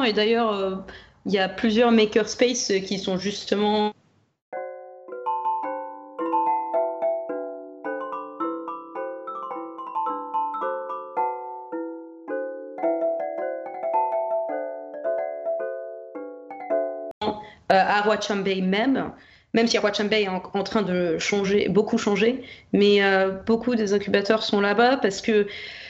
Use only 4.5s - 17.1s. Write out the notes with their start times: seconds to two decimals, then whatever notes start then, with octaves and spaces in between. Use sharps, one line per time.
4.53 F#4 C5 D5 F#5
5.08 F#4 B4
5.26 A5 C6
5.45 A5 C6
5.63 D4 G4 C5 G5 B5
6.19 E4 G4 B4 C6
6.26 B5
6.32 A5 C6
6.46 F#5 A5
6.74 F#4 B4 E5 G5
7.02 E5 G5
7.29 D4 F#4 B4
7.84 D4 A4 C5 G5 B5
8.01 C6
8.12 B5 D6
8.40 E4 G4 B4 C6 E6
8.68 B5 D6
8.95 F#4 A4 C5 G5 B5
9.27 E6
9.35 D6
9.43 C6
9.51 E4 B4 G5 B5
9.78 C6
9.87 B5
9.95 A5 C6
10.06 D4 G4 B4 C6 E6
10.34 A5 C6
10.54 E6
10.61 F#4 A4 C5 B5 D6
10.89 B5 D6
11.17 F#4 B4 F#5 A5
11.72 E4 B4
12.28 D4 F#4 A4 C5
12.78 F#5
12.83 E4 B4 E5 G5
13.01 E5
13.20 D5 F#5
13.38 F#4 C5 D5 F#5
13.66 G5
13.74 F#5
13.83 E5 G5
13.93 F#4 B4 F#5 A5
14.12 E5 G5
14.31 E5
14.49 D4 A4 C5 D5 F#5
14.94 D5
15.04 F#4 A4 C5 E5
15.18 D5 F#5
15.46 E5
15.59 F#4 A4 C5
16.15 D4 G4 B4
16.51 G5
16.60 F#5
16.70 D4 F#4 A4 C5 E5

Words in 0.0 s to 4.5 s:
Et d'ailleurs, il y a plusieurs makerspaces qui sont justement